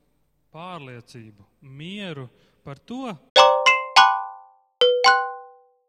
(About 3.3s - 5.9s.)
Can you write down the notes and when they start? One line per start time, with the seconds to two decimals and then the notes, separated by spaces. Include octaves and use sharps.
3.36 C5 D5 G5 A#5 C6 D6
3.66 C6 C7 E7
3.96 G5 A5 B5 C6 D6 F#6
4.81 B4
5.04 G5 C6 F#6